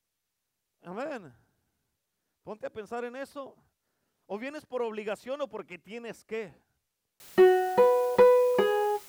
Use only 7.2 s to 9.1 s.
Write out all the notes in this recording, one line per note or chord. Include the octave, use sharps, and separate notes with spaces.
F#4
B4
B4
G#4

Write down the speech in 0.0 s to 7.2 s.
Amén. Ponte a pensar en eso. O vienes por obligación o porque tienes que.